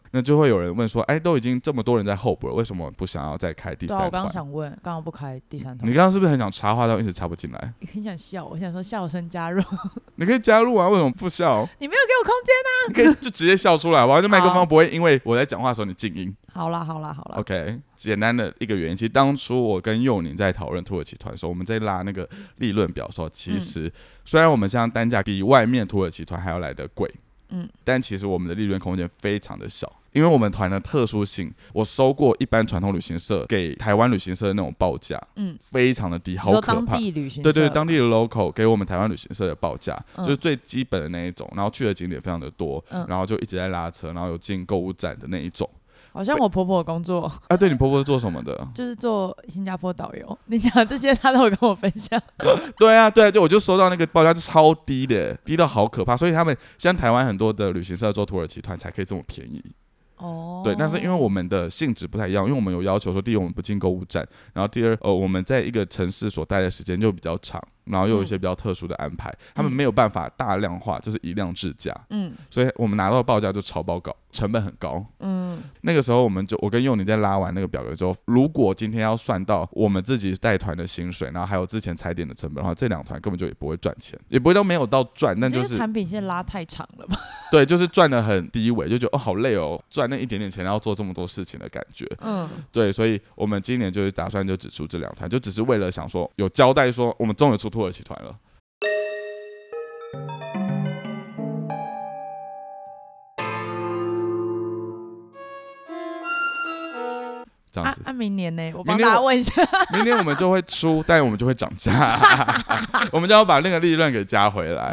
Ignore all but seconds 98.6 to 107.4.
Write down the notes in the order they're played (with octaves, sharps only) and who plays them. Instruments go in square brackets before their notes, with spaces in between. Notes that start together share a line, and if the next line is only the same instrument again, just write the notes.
[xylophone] G#4 D#5 A#6
[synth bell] A#4
E6
D3
A#5
E5
G3
D3
C#5
A3
[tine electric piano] D#3 A3 C#4
D5 G5 G#5
[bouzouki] A2 F3 F4 A4
[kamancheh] C#5
E4 F4
F6
E4 E6
B3 A#4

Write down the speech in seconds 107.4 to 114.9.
这样子。啊啊，明年呢？我帮明天大家问一下，明年我们就会出，但我们就会涨价，我们就要把那个利润给加回来。